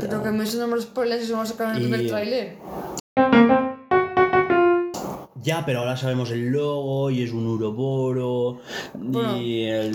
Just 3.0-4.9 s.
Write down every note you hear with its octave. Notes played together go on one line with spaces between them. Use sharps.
C4
A#3
C4
F#4
F#4
F#4
F4